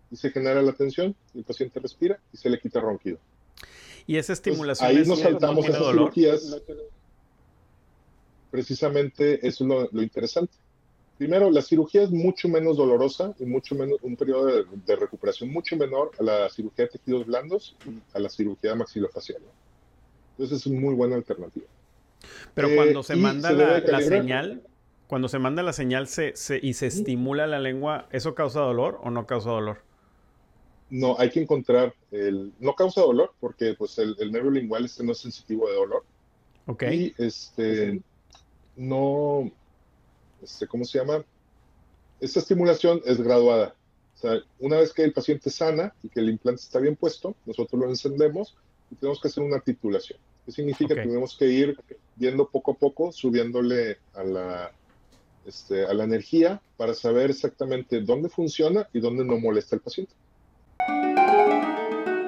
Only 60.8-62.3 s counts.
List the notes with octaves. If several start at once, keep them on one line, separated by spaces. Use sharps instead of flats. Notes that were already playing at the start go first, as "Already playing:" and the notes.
Already playing: F#5
D4
F#4
F4 G5
G#4 G5
F#5
D4 E5
D#4
A4
D#4
F#4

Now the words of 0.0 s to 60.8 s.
y se genera la tensión, el paciente respira y se le quita el ronquido. Y esa estimulación ahí nos saltamos esas cirugías. Precisamente eso es lo, interesante. Primero, la cirugía es mucho menos dolorosa y mucho menos un periodo de, recuperación mucho menor a la cirugía de tejidos blandos y a la cirugía maxilofacial. Entonces es una muy buena alternativa. Pero cuando se manda la, señal, cuando se manda la señal se, y se estimula la lengua, ¿eso causa dolor o no causa dolor? No, hay que encontrar el, no causa dolor porque pues el, nervio lingual este no es sensitivo de dolor. Ok. Y este, no, este, ¿cómo se llama? Esta estimulación es graduada. O sea, una vez que el paciente sana y que el implante está bien puesto, nosotros lo encendemos y tenemos que hacer una titulación. ¿Qué significa? que Tenemos que ir viendo poco a poco, subiéndole a la, este, a la energía para saber exactamente dónde funciona y dónde no molesta al paciente.